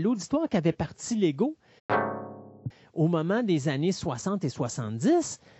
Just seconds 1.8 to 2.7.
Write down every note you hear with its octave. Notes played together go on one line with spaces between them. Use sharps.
G#2 C#3 F#3 G3 A3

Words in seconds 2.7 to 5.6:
au moment des années 60 et 70,